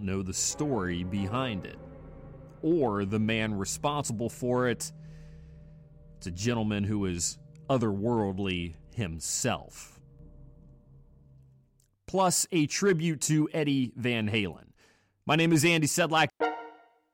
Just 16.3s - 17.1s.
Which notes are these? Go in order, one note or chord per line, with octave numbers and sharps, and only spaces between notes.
D#4 A#4 F5 F#5 A#5